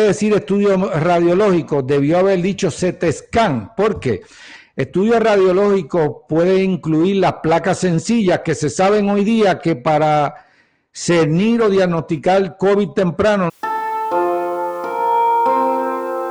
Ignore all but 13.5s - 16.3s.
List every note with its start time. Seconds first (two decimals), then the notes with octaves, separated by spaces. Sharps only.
13.63 A4
14.11 F3
14.84 A#4
15.46 C4